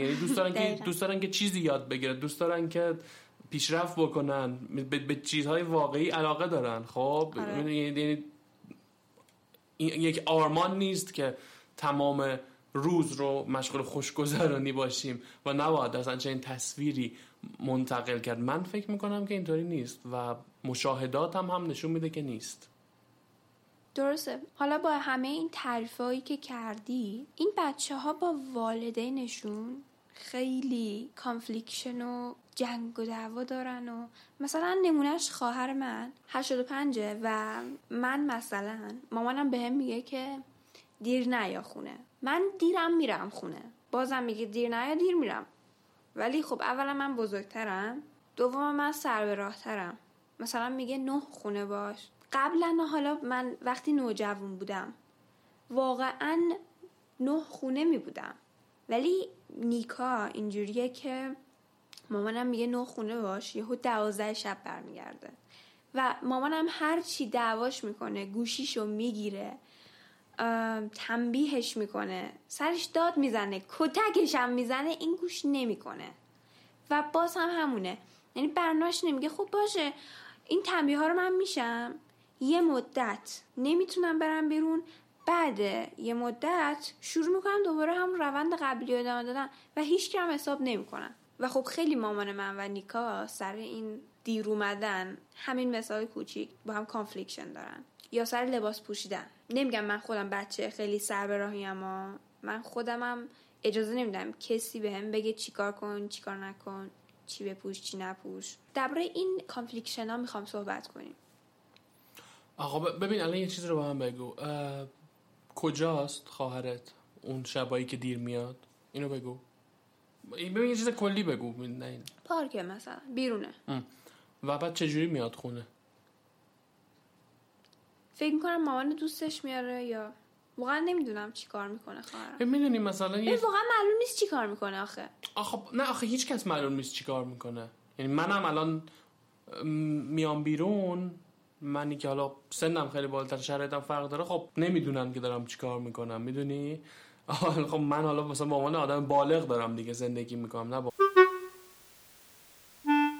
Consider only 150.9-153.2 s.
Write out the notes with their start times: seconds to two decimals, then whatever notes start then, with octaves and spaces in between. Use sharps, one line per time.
151.00 G4
151.16 F#4
152.87 D4